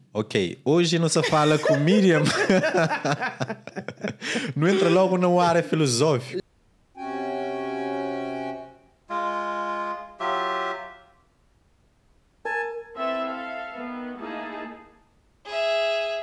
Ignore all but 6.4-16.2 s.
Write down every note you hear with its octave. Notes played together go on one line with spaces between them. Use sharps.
C3 C#4 F#4 G5 G#5
G#3 F4
F#3 F4 G4 E5
A#4 G#5 A5
C4 E4 A4 B4 E5
A4 E5 F5
D#3 B3
A3 A#3 D#4 E4 G#4 A5
G#4 E5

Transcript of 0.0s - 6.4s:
Ok, hoje não se fala com Miriam. não entra logo no ar é filosófico.